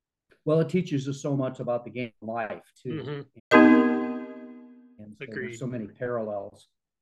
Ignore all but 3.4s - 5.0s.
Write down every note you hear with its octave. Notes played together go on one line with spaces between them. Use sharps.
B3 C4 D#4 G4 A#4 D#5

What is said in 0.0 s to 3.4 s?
Well, it teaches us so much about the game of life too, mm-hmm.